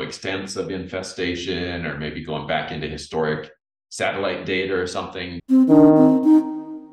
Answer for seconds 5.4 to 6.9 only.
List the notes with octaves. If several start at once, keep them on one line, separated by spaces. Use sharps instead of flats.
C4
D#3 D4
C4
D#4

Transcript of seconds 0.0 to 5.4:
extents of infestation or maybe going back into historic satellite data or something